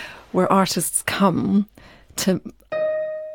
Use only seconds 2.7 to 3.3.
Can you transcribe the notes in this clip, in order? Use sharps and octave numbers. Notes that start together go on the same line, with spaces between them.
D#5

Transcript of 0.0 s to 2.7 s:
where artists come to